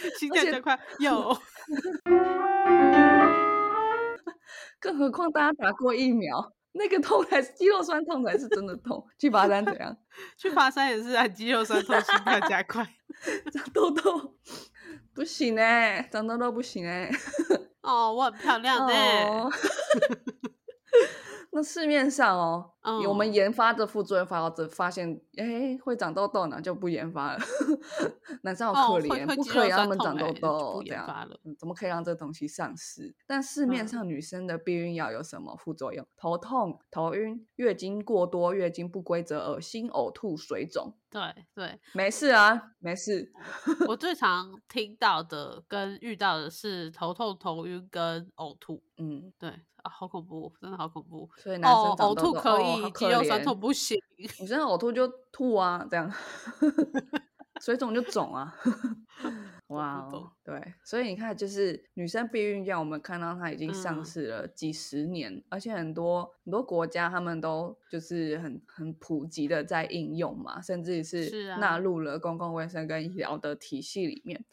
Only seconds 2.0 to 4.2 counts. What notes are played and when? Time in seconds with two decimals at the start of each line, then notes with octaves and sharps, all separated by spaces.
2.06 F4
2.11 C#4 F#4
2.39 G4
2.66 F4 G4
2.79 C#4
2.93 D4
3.06 D4
3.12 G4
3.20 E4 G#4
3.69 G#4
3.74 A4
3.91 A#4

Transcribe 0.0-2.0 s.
心跳加快，有，